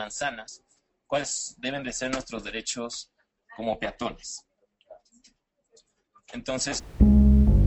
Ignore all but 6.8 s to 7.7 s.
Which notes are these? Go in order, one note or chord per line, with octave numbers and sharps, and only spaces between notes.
C2 G#3
G1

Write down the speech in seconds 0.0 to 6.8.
manzanas, cuáles deben de ser nuestros derechos como peatones. Entonces,